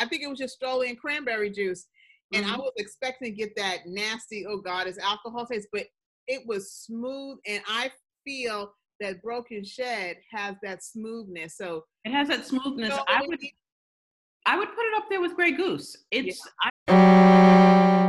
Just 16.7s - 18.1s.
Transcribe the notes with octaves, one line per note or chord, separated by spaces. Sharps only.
F#3 G3